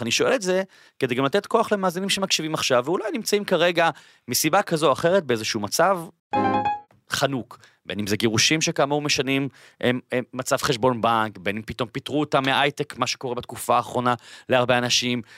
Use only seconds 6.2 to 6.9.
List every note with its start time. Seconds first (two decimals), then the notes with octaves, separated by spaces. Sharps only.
6.33 G#2 G3 C4 F4 C5 G#5
6.44 G5
6.54 G#5
6.65 G#5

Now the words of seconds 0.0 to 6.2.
אני שואל את זה כדי גם לתת כוח למאזינים שמקשיבים עכשיו, ואולי נמצאים כרגע מסיבה כזו או אחרת באיזשהו מצב